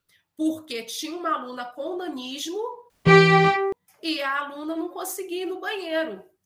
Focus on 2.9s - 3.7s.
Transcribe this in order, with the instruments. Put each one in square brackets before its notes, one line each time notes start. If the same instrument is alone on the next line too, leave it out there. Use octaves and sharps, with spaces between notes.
[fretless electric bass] E3 [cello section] G4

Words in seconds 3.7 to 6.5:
e a aluna não conseguia ir no banheiro.